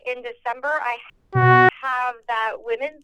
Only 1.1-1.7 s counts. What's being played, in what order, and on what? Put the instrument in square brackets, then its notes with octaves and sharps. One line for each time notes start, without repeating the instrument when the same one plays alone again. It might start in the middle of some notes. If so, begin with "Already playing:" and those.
[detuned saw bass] B2 [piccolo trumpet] F#4